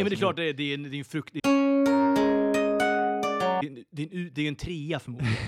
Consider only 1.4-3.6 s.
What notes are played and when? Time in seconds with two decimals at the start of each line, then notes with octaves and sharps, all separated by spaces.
1.44 C#4
1.86 A#4
2.16 G#3
2.54 D#5
2.80 F#5
3.23 D5
3.40 F#3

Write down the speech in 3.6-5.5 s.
är en, det är en, det är en trea förmodligen.